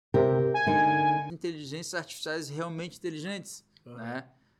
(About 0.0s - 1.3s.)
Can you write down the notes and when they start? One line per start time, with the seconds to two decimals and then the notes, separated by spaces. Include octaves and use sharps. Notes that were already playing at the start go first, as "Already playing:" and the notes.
0.14 C3 G4 A#4
0.54 G#5
0.67 D3 A#3 D#4